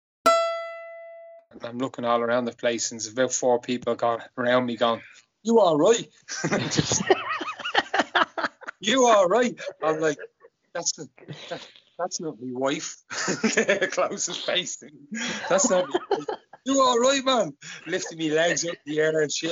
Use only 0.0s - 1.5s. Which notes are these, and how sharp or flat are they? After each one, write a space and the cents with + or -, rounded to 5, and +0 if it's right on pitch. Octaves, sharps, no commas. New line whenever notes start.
E5 +25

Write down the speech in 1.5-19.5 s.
And I'm looking all around the place, and there's about four people gone around me going, you all right? just, you all right? I'm like, that's the, that, that's not my wife. Closest face. That's not. You all right, man? Lifting me legs up the air and shit.